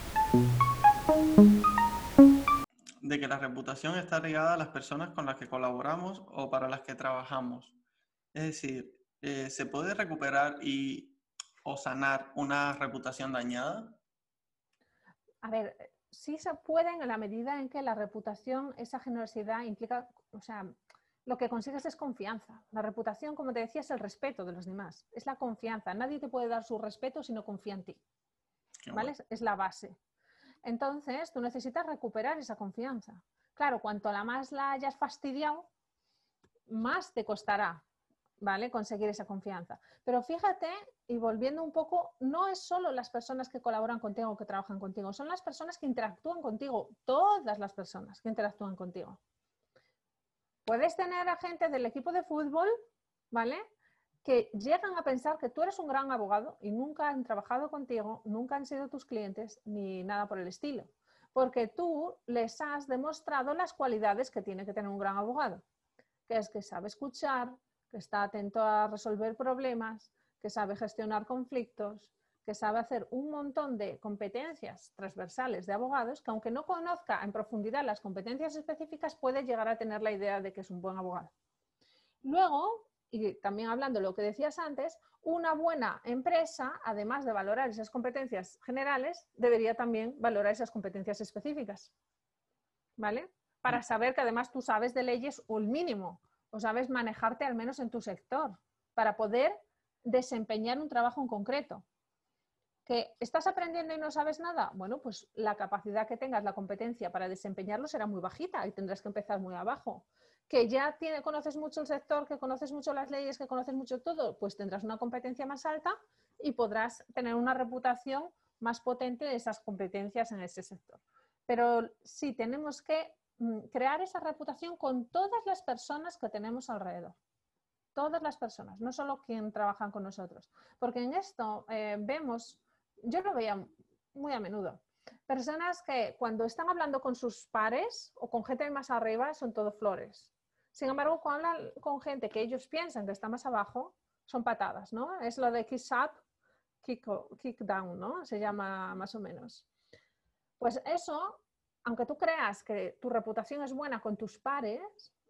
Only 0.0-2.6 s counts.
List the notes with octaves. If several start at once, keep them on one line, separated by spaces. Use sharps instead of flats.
A5
B2
C#6
G#5
D#4
G#3
D#6
A#5
C#4
D6